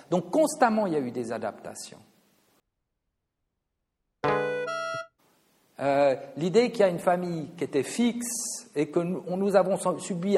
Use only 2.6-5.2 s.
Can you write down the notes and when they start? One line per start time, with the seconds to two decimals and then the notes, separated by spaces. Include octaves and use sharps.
4.24 D3 G#3 B4
4.67 E5 F6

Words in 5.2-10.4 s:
Euh, L'idée qu'il y a une famille qui était fixe et que nous, avons subi